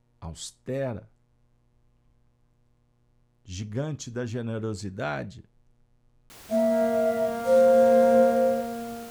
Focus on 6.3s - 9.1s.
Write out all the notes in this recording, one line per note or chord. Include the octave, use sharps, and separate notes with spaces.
A#3 E5
C5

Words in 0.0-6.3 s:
austera, gigante da generosidade,